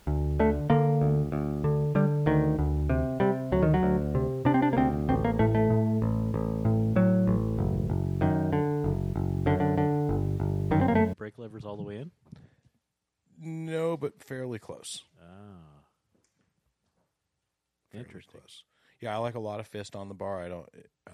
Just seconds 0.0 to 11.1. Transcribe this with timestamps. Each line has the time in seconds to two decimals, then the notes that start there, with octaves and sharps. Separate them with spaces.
0.07 D2
0.39 D3 A3
0.70 D3 A#3
1.01 D2
1.32 D2
1.64 D3
1.95 D3 G3
2.26 D2 D#3
2.59 D2
2.89 C3
3.20 C3 G3
3.52 D2 F#3
3.62 D#3
3.74 F#3
3.83 D2
4.15 C3
4.45 C3 D4
4.54 C4
4.62 D4
4.73 A#3
4.77 D2 C4
5.09 A1 C4
5.25 A#3
5.39 A2 A3
5.55 A3
5.70 A2
6.02 A1
6.34 A1
6.65 A2
6.96 A2 F#3
7.27 A1
7.59 F#1
7.90 F#1
8.21 F#2 D#3
8.53 D3
8.84 F#1
9.16 F#1
9.46 F#2 D3
9.60 D3
9.78 D3
10.09 G1
10.40 G1
10.71 F#2 D#3
10.81 C4
10.88 A#3
10.95 A3